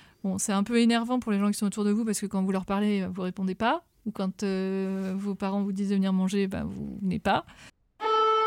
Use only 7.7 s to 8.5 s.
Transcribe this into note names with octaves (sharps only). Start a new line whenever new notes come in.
A4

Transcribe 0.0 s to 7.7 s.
Bon, c'est un peu énervant pour les gens qui sont autour de vous parce que quand vous leur parlez, vous répondez pas, ou quand euh, vos parents vous disent de venir manger, bah, vous venez pas.